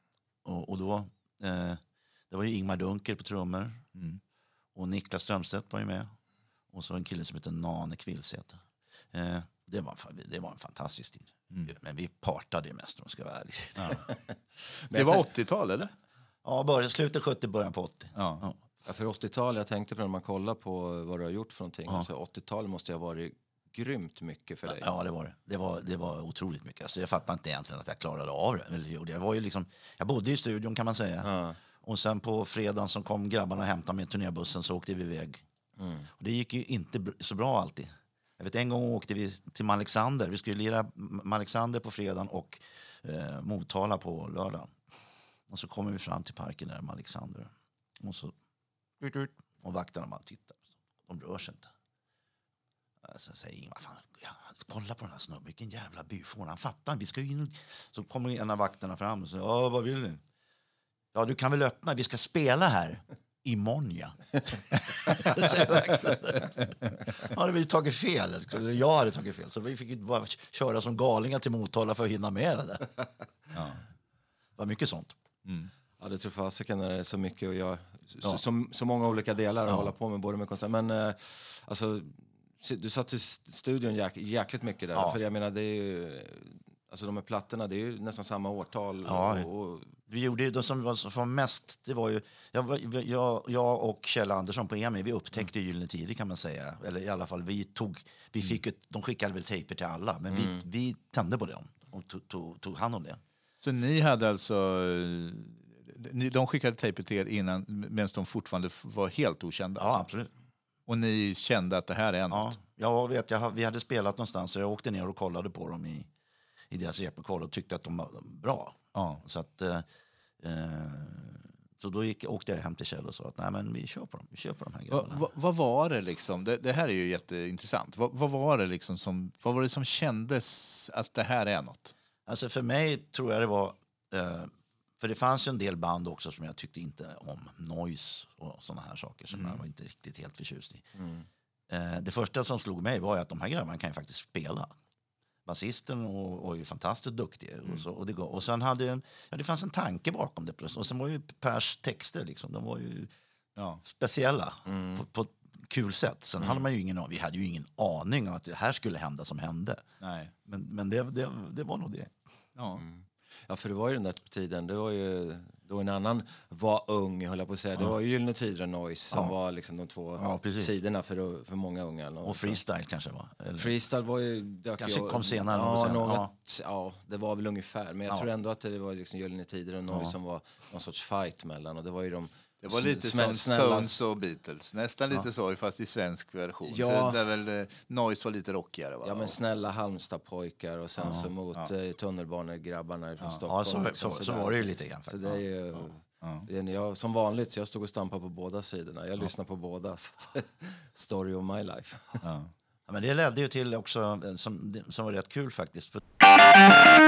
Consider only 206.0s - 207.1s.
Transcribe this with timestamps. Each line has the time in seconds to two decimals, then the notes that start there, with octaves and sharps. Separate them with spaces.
206.22 D4 G5
206.38 D4 F5
206.54 G3 G5
206.70 D3 F5
206.85 D#4 F5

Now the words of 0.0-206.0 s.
Och, och då, eh, det var ju Ingmar Dunker på trummor. Och Niklas Strömstedt var ju med. Och så en kille som heter Nane Kvillsäter. Eh, det, var, det var en fantastisk tid. Men vi partade mest om jag ska vara ärlig. Ja, Det var 80-tal, eller? ja början, slutet 70, början på 80. Ja. Ja, för 80-talet, jag tänkte på när man kollar på vad du har gjort för någonting. Alltså, 80-talet måste ha varit grymt mycket för dig. Ja, det var det. Det var, det var otroligt mycket. Alltså, jag fattar inte egentligen att jag klarade av det. Eller, jag, var ju liksom, jag bodde i studion kan man säga. Ja. Och sen på fredagen som kom grabbarna och hämtade mig i turnébussen så åkte vi iväg. Och det gick ju inte så bra alltid. Jag vet en gång åkte vi till Alexander. Vi skulle lira Alexander på fredagen och eh, Motala på lördagen. Och så kommer vi fram till parken där med Alexander. Och så... ut, ut, Och vakterna bara tittar. De rör sig inte. Alltså, så säger Ingvar, fan, ja, kolla på den här snubben, vilken jävla byfån. Han fattar, vi ska ju in och... Så kommer en av vakterna fram och säger, ja vad vill ni? Ja, du kan väl öppna, vi ska spela här. Imorgon ja. Hade vi tagit fel, eller jag hade tagit fel. Så vi fick bara köra som galningar till Motala för att hinna med det där. Det var mycket sånt. Ja, det tror fasiken när det är så mycket att göra. Så, så, så många olika delar att hålla på med, både med konsert. Men eh, alltså, du satt i st- studion jäk, jäkligt mycket där. Ja. För jag menar, det är ju, alltså de här plattorna, det är ju nästan samma årtal. Ja. Och, och, Vi gjorde ju, de som var, som var mest, det var ju, jag, jag, jag och Kjell Andersson på EMI, vi upptäckte Gyllene Tider kan man säga. Eller i alla fall, vi tog, vi fick ett, de skickade väl tejper till alla, men vi, vi tände på det och tog, tog, tog hand om det. Så ni hade alltså... eh, ni- De skickade tejper till er innan, medan de fortfarande var helt okända? Ja, alltså. absolut. Och ni kände att det här är Ja, något? jag vet, jag, vi hade spelat någonstans så jag åkte ner och kollade på dem i, i deras replokal och tyckte att de var bra. Ja. Så, att, eh, eh, så då gick, åkte jag hem till Kjell och sa att Nej, men vi kör på dem. Vi kör på de här Va, grabbarna. va, vad var det liksom? Det, det här är ju jätteintressant. Va, vad var det liksom som, vad var det som kändes att det här är något? Alltså för mig tror jag det var... Eh, för det fanns ju en del band också som jag tyckte inte om. Noise och såna här saker som jag var inte riktigt helt förtjust i. Eh, det första som slog mig var att de här grabbarna kan ju faktiskt spela. Basisten och, och är ju fantastiskt duktig. Och, så, och, det, och sen hade, ja, det fanns en tanke bakom det. plötsligt. Och sen var ju Pers texter, liksom, de var ju Ja. speciella på, på ett kul sätt. Sen hade man ju ingen, vi hade ju ingen aning om att det här skulle hända som hände. Nej. Men, men det, det, det var nog det. Ja. ja, för det var ju den där tiden, det var ju då en annan var ung, höll jag på att säga. Det var ju Gyllene Tider och Noise som Ja. var liksom de två Ja, sidorna för, för många unga. Och freestyle kanske var. Eller? Freestyle var ju... Dök Kanske ju, kom senare, Ja, senare. något, ja. det var väl ungefär. Men jag Ja. tror ändå att det var liksom Gyllene Tider och Noise som var någon sorts fight mellan. Och det var ju de Det var lite som Stones och Beatles. Nästan lite så, fast i svensk version. Ja. Där väl eh, Noise var lite rockigare. Va? Ja men snälla Halmstad-pojkar och sen så mot ja. tunnelbanegrabbarna från Stockholm. Ja, så, så, så där. var det ju lite grann. Så det är ju, det är, jag, som vanligt, så jag stod och stampade på båda sidorna. Jag lyssnar på båda. Så att, story of my life. Ja. Ja, men det ledde ju till också, eh, som, som var rätt kul faktiskt, för